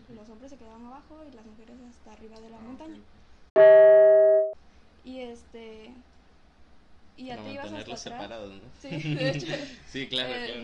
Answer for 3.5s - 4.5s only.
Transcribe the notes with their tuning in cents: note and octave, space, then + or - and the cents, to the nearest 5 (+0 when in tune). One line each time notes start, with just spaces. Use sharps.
G4 +20 D#5 +30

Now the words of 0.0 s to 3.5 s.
Los hombres se quedaban abajo y las mujeres hasta arriba de la ah, montaña.